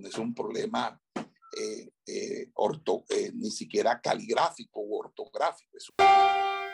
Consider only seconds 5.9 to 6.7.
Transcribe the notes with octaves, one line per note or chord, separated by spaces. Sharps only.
G4 F5 G5